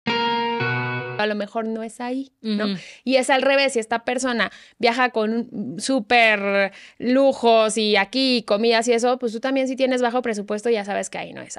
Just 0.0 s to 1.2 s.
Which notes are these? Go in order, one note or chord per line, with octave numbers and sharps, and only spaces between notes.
A#3 A#4
B2 F#4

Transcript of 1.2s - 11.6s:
a lo mejor no es ahí, ¿no? Y es al revés, si esta persona viaja con súper lujos y aquí comidas y eso, pues tú también si tienes bajo presupuesto ya sabes que ahí no es.